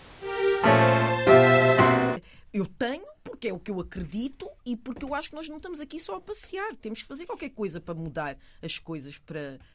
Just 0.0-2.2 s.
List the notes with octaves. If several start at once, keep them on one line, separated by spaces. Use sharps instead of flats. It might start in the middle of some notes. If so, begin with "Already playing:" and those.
G4 A#4
A#2 F3 A3 C#4 C5 A5
B2 F4 G4 E5
A#1 B3 C4 F#4 F#5 C6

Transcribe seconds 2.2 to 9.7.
eu tenho porque é o que eu acredito e porque eu acho que nós não estamos aqui só a passear. Temos que fazer qualquer coisa para mudar as coisas para,